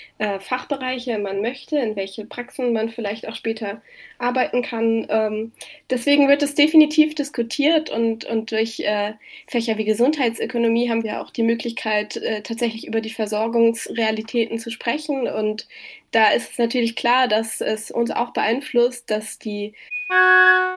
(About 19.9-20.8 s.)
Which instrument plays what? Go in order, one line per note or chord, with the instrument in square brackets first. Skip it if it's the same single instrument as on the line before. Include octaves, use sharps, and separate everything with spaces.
[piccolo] D#7
[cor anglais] F#4 [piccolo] G#6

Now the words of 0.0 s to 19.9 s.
äh, Fachbereiche man möchte, in welche Praxen man vielleicht auch später arbeiten kann. Ähm, deswegen wird es definitiv diskutiert und, und durch äh, Fächer wie Gesundheitsökonomie haben wir auch die Möglichkeit, äh, tatsächlich über die Versorgungsrealitäten zu sprechen und da ist es natürlich klar, dass es uns auch beeinflusst, dass die